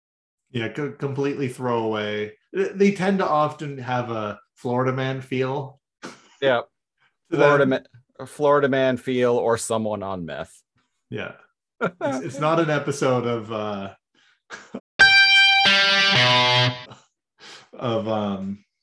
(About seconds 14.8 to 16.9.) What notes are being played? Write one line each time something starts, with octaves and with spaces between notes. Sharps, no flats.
G5 G6
G3
B2